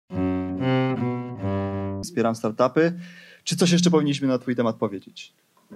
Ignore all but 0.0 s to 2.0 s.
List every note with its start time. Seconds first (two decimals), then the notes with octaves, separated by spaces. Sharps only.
0.12 F#2
0.59 C3
0.98 B2
1.39 G2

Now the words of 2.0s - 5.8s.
wspieram startupy. Czy coś jeszcze powinniśmy na twój temat powiedzieć?